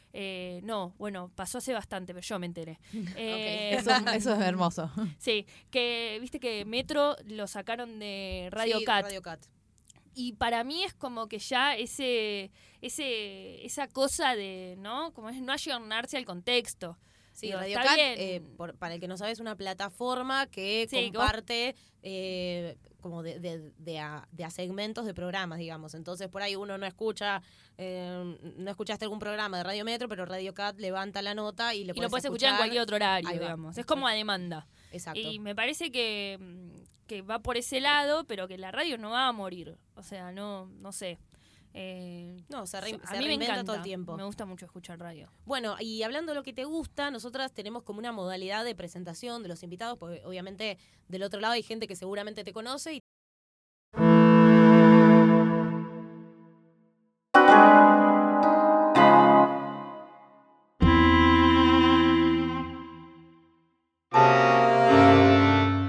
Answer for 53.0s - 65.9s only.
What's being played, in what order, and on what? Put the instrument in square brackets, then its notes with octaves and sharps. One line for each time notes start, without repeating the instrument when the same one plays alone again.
[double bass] E3 A3
[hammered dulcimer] C4 D4 F#4 B4
G3 G#3 G#4
D#4
C#3 F3 G#3 B5
[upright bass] E2 [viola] C4 [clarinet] E4
[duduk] C3 [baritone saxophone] A#3 [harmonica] C#4 F#4 D#6 [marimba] G#4 A5
[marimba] G2 C#4 [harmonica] A3 D4 E6